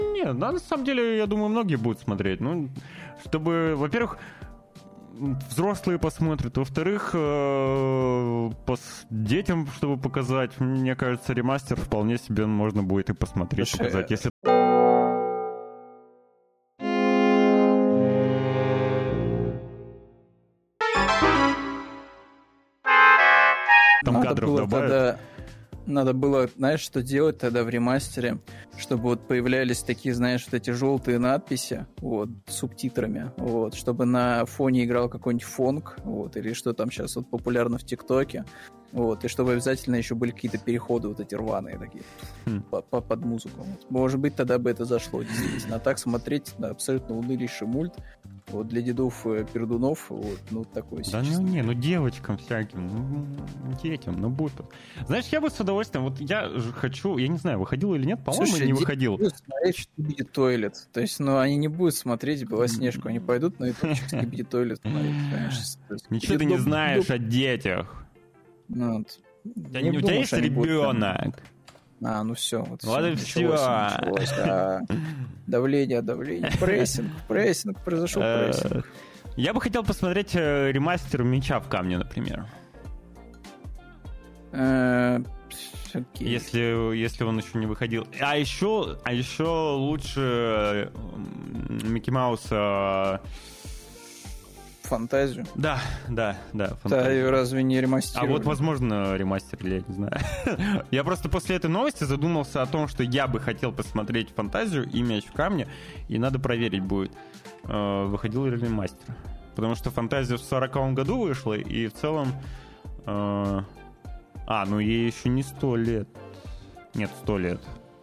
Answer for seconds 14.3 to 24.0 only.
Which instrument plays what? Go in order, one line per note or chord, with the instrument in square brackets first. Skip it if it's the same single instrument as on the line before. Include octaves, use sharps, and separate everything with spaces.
[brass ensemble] B2 F#3 [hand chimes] A4 B4 G5
[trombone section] G#3 C4 [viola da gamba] F4
[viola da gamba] G#2 C3
[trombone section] A#1
[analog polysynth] A4 A#4
G1 G3 C#4 A6 D#7
E5 G5 A5 C6
A1 D#4 E4 G4 B4
C#4 B5
[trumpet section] C4 G#4 A4 B4 C5
B3 F#4 C5 D5 E5 G#5
G#5 A#5